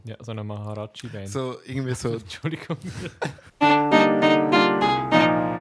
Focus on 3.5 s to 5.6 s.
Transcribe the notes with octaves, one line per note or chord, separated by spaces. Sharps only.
D3 D4
G3 A#3 D4 D#4
D3 D#4
G3 A#3 D4 F4
C2 G#4
A#2 F3 A#3 D#4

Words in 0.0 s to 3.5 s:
Ja, so eine Maharaji-Band. So irgendwie so, Entschuldigung.